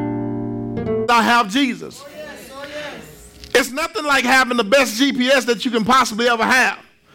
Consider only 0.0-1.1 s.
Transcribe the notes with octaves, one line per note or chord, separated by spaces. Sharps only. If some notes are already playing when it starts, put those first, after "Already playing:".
Already playing: A#2 G3 D4
A#3
A3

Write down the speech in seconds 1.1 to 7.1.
I have Jesus. Oh, yes. Oh, yes. It's nothing like having the best GPS that you can possibly ever have.